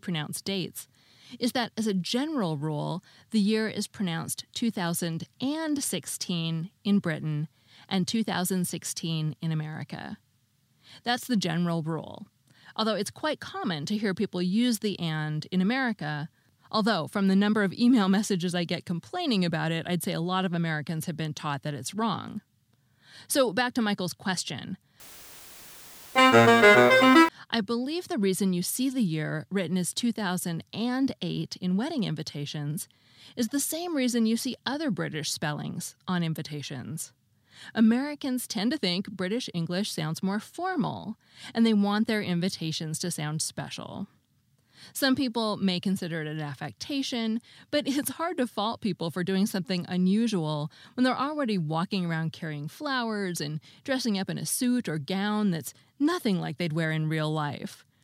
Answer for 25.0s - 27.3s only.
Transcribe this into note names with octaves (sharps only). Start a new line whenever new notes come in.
C4
A#2
A#3
G#3
B2
C5
C4
E4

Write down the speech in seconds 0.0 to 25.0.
pronounce dates is that, as a general rule, the year is pronounced 2016 in Britain and 2016 in America. That's the general rule. Although it's quite common to hear people use the and in America, although from the number of email messages I get complaining about it, I'd say a lot of Americans have been taught that it's wrong. So, back to Michael's question